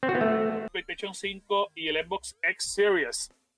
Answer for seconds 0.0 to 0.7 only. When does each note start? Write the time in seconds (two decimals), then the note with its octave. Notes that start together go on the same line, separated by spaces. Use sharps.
0.03 C4
0.09 F#4
0.15 B3
0.21 A3